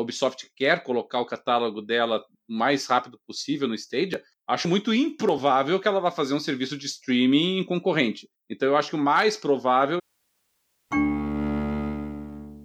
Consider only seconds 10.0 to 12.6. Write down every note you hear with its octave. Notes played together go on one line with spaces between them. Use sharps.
D2 D4 G5 C#6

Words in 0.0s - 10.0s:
Ubisoft quer colocar o catálogo dela o mais rápido possível no Stadia, acho muito improvável que ela vá fazer um serviço de streaming concorrente. Então eu acho que o mais provável